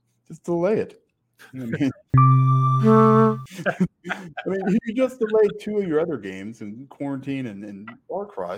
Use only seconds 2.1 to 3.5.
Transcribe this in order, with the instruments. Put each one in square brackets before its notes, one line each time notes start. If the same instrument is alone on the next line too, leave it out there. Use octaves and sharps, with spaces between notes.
[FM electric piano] C3 D6
[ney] A3